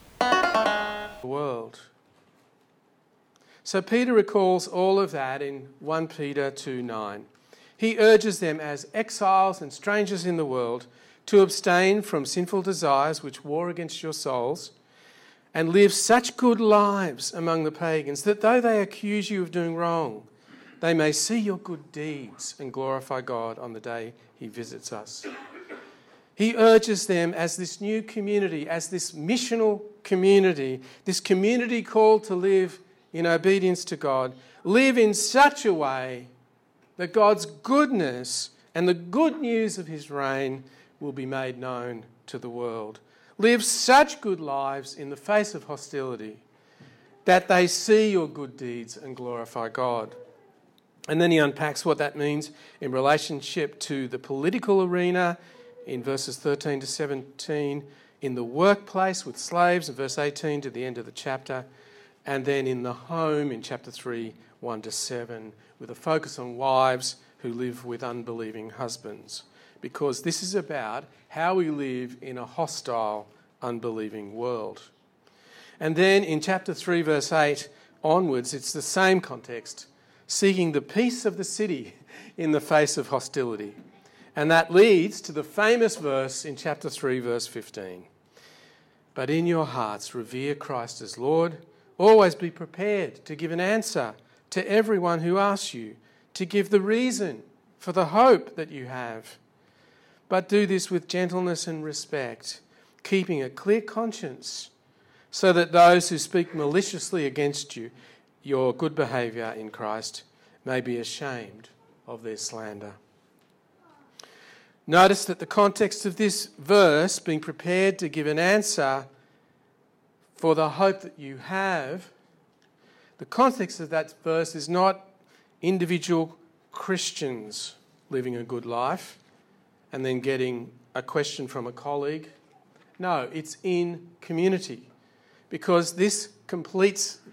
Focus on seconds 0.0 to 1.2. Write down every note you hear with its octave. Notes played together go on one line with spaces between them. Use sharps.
B3
F#4
F4
A3
G#3